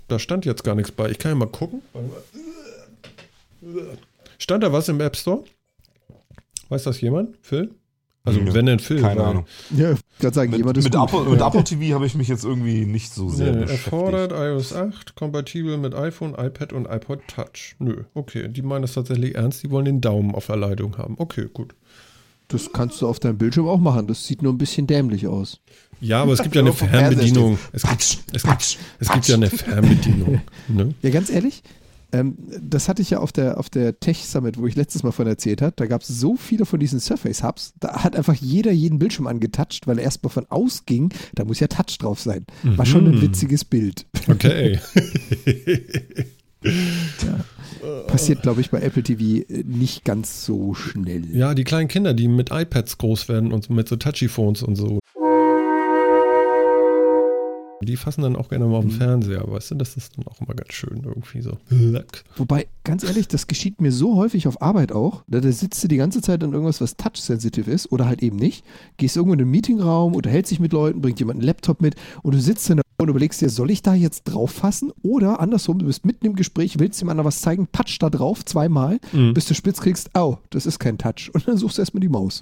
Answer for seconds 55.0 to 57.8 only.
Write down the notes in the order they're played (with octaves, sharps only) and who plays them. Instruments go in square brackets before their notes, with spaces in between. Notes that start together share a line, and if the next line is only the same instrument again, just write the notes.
[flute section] D#4 [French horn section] F#4 B4